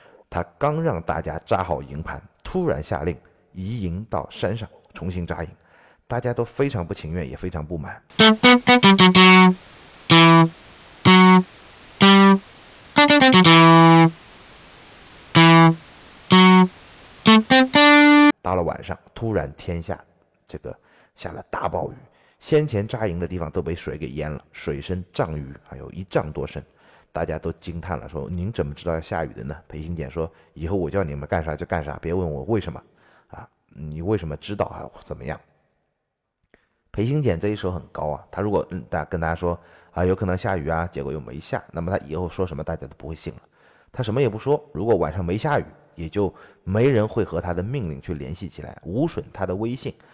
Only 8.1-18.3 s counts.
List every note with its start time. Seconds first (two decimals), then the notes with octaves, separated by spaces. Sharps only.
8.20 A3
8.44 B3
8.69 B3
8.84 G3
9.00 F#3
9.16 F#3
10.11 E3
11.07 F#3
12.02 G3
12.98 D4
13.10 D4
13.21 C4
13.34 F#3
13.46 E3
15.36 E3
16.32 F#3
17.27 A3
17.51 C4
17.75 D4